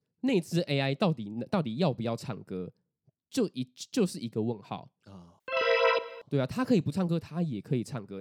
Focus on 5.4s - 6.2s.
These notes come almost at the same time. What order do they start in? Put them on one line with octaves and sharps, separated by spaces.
C5 E5 B5 A#4